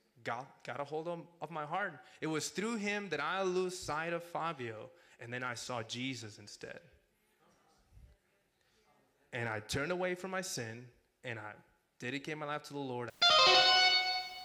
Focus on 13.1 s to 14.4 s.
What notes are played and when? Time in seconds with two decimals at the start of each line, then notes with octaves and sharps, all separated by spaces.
13.22 F5
13.30 D#5
13.38 C5
13.46 F#4
13.55 F#5